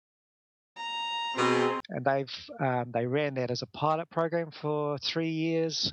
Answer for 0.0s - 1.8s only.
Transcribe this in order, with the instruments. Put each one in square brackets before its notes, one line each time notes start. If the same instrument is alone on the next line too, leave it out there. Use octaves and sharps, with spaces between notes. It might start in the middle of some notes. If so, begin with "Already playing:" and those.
[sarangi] A#5
[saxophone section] B2 [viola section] C4 G#4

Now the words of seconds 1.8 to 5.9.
And they've um, they ran that as a pilot program for three years.